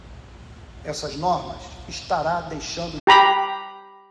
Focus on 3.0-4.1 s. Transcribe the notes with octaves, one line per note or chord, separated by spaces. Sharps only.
G4 A#5 B5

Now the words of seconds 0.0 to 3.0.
essas normas estará deixando